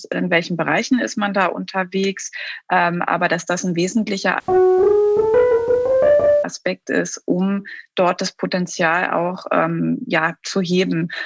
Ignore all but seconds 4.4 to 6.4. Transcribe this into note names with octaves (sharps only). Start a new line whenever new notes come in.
F#4
G4
G#4
A4
B4
A#4
B4
C5
D5
D5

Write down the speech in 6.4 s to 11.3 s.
Aspekt ist, um dort das Potenzial auch ähm, ja, zu heben.